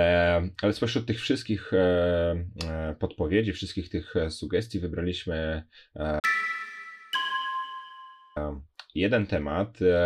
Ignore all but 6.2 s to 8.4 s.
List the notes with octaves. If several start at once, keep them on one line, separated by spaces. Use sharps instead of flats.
E6 A6 B6 D7
C6 G#6 F#7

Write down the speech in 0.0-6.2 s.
Ale spośród tych wszystkich podpowiedzi, wszystkich tych sugestii wybraliśmy